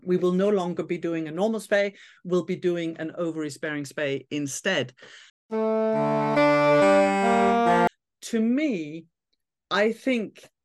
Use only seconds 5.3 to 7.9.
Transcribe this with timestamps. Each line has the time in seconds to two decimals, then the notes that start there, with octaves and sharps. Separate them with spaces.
5.52 A3
5.94 D3
6.37 D4
6.79 G3
7.22 A#3
7.65 F3